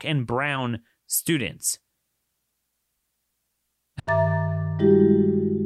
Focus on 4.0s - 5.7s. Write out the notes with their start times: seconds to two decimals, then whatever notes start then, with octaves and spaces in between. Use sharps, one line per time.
4.07 G2 D#3 E5 A#5 D6 A6
4.79 G3 G#3 E4 F#4 G4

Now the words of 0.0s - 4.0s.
and brown students.